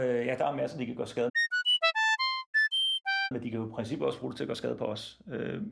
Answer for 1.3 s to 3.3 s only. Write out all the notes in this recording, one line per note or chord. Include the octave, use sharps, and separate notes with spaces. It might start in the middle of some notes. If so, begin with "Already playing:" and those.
A#6
F#6
F#7
E5
A5
C6
A6
G7
G5